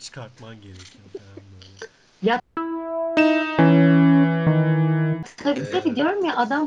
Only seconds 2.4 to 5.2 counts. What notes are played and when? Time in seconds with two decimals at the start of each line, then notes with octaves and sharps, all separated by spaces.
2.57 E4
3.17 D#4 E7
3.59 E3 C#4
4.47 D#3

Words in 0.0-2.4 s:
çıkartman gerekiyor falan böyle. Ya